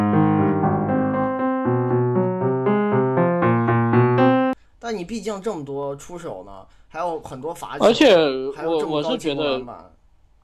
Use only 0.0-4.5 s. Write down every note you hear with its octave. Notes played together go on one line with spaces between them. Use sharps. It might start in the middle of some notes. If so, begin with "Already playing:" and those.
Already playing: G#2
D#3
G2
G#1
C4
C4
C4
B2
B2
F#3
C3
G#3
C3
F3
A#2
A#2
B2
C4